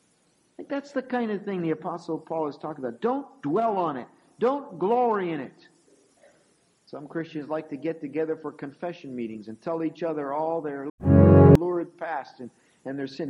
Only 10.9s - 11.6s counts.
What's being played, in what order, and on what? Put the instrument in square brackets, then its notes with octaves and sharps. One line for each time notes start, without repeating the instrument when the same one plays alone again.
[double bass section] F#2 C#3 E3 G#3 C#4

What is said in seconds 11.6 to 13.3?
lurid past and, and their sin.